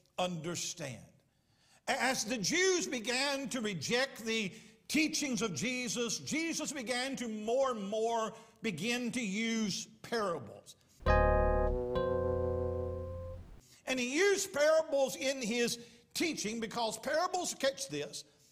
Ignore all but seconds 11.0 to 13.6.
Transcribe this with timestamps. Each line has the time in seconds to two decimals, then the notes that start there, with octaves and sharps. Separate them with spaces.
11.06 D1 B2 C5 D#5 G#5
11.95 F2 C5